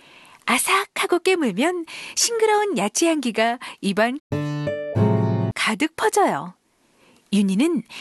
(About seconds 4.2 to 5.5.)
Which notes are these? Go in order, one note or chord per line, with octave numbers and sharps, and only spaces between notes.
D3
D5
A2 C3 F3 F#3 G#3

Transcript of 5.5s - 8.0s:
가득 퍼져요. 윤희는